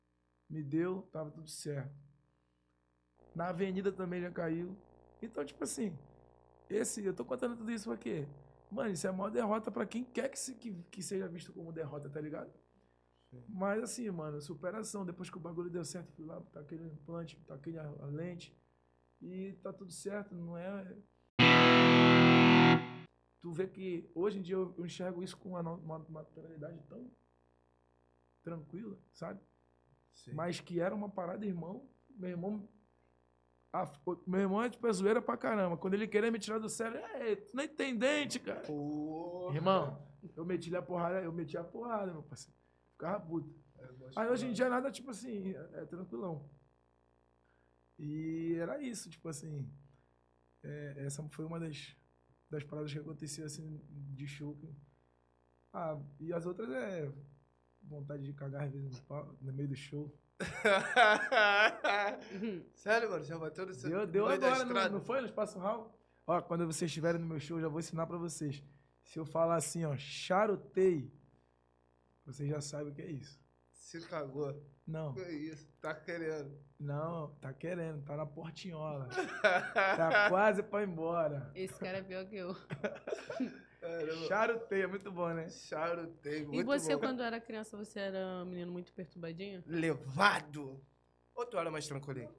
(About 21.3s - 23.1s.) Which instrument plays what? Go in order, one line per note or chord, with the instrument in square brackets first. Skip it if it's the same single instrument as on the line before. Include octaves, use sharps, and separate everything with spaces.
[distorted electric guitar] B2 E3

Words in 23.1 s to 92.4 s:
Tu vê que hoje em dia eu eu enxergo isso com uma, uma naturalidade tão tranquila, sabe? Sim. Mas que era uma parada, irmão. Meu irmão. A- o- meu irmão é tipo é zoeira pra caramba. Quando ele queria me tirar do sério, é, tu nem tem dente, cara. Porra. Irmão, eu meti a porrada, eu meti a porrada, meu parceiro. Ficava puto. É, Aí hoje em dia nada, tipo assim, é, é tranquilão. E era isso, tipo assim. é, essa foi uma das, das paradas que aconteceu assim de show. que- Ah, e as outras é vontade de cagar às vezes no, pau- no meio do show. Sério, mano? Já bateu nesse Deu, deu no da agora, não, estrada? não foi no Espaço Hall? Ó, quando vocês estiverem no meu show, eu já vou ensinar pra vocês. Se eu falar assim, ó, charutei, vocês já sabem o que é isso. Se cagou. Não, Que isso? Tá querendo. não, tá querendo, tá na portinhola. Tá quase pra ir embora. Esse cara é pior que eu. Caramba. Charutei, é muito bom, né? Charutei, muito e você, bom. quando era criança, você era um menino muito perturbadinho? Levado. Ou tu era mais tranquilinho?